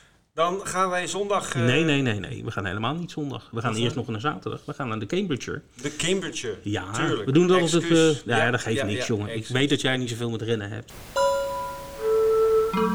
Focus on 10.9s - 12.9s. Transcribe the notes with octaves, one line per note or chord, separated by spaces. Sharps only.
C#5 B5 F6
A4
F#3 A3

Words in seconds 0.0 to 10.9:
Dan gaan wij zondag... eh, nee, nee, nee, nee. We gaan helemaal niet zondag. We gaan eerst nog naar zaterdag. We gaan naar de Cambridgeshire. De Cambridgeshire. Ja, Tuurlijk. we doen dat altijd. Excuus. eh, ja, Ja, dat geeft ja, niks, ja, jongen. Ik weet dat jij niet zoveel met rennen hebt.